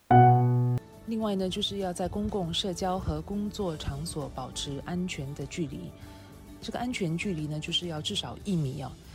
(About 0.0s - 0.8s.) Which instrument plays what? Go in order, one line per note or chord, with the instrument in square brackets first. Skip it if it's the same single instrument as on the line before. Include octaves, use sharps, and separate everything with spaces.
[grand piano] B2 F#5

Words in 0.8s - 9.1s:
另外呢，就是要在公共社交和工作场所保持安全的距离。这个安全距离呢，就是要至少一米啊。